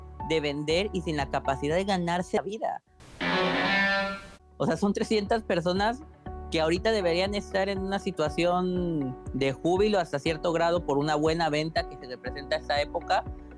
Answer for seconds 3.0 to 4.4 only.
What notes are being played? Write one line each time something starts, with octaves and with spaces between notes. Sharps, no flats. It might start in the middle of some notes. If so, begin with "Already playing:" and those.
F2
F#3
F2
F#2
G3